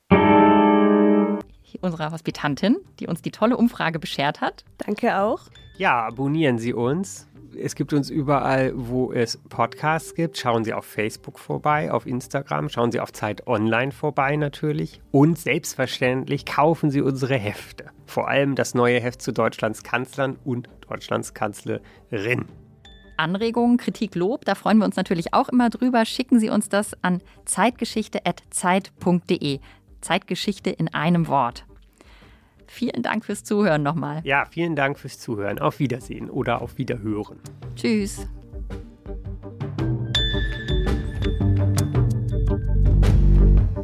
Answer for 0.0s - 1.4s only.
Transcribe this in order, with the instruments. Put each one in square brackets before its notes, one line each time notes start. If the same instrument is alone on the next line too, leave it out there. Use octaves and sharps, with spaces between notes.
[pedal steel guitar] G3 G#3 D#4 E4 A4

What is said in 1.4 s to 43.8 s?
unserer Hospitantin, die uns die tolle Umfrage beschert hat. Danke auch. Ja, abonnieren Sie uns. Es gibt uns überall, wo es Podcasts gibt. Schauen Sie auf Facebook vorbei, auf Instagram, schauen Sie auf Zeit Online vorbei natürlich. Und selbstverständlich kaufen Sie unsere Hefte. Vor allem das neue Heft zu Deutschlands Kanzlern und Deutschlands Kanzlerin. Anregungen, Kritik, Lob, da freuen wir uns natürlich auch immer drüber. Schicken Sie uns das an zeitgeschichte.zeit.de. Zeitgeschichte in einem Wort. Vielen Dank fürs Zuhören nochmal. Ja, vielen Dank fürs Zuhören. Auf Wiedersehen oder auf Wiederhören. Tschüss.